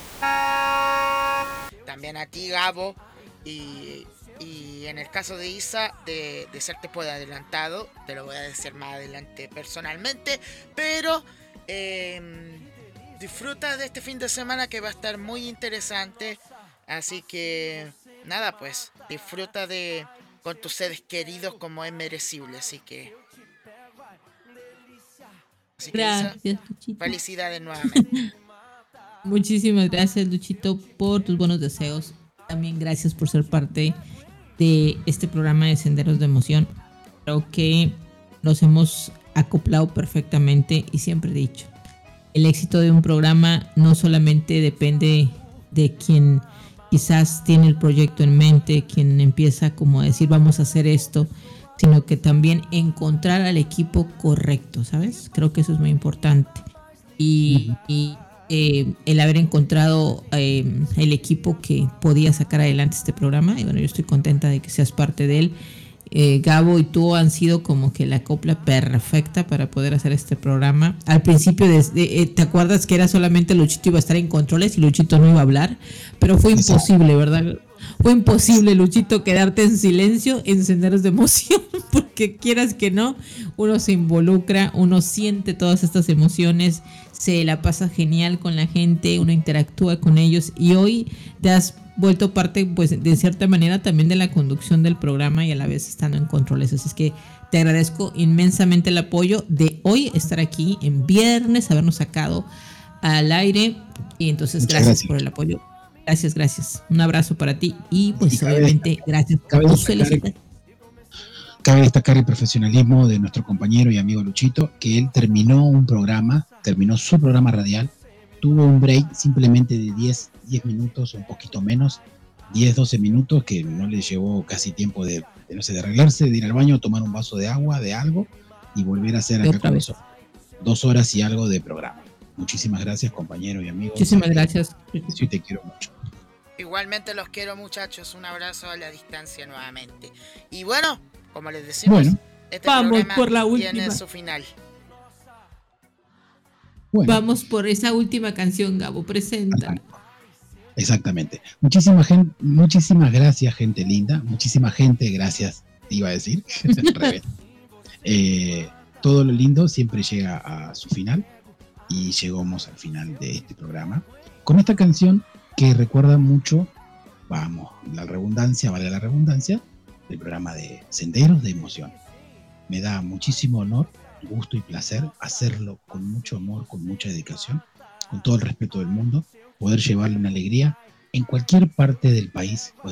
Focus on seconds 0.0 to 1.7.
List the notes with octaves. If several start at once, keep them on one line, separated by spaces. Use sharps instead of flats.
C#4 C#5 G#5 A#5